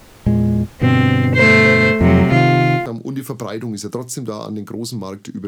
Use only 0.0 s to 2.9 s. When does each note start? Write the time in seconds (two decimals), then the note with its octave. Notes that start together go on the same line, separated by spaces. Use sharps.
0.26 E2 A#2 G#3
0.81 G2 B2 D3 C4
1.35 A3 C5
2.01 F2 C3 F#3
2.32 C3 D#3 F4